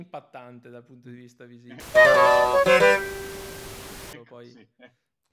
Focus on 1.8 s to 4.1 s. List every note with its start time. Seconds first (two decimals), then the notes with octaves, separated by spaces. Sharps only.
1.95 B2 D#5
2.05 C3 D5
2.14 B2 C#5
2.26 D5
2.53 C#5
2.66 F#3 C5
2.80 G3 B4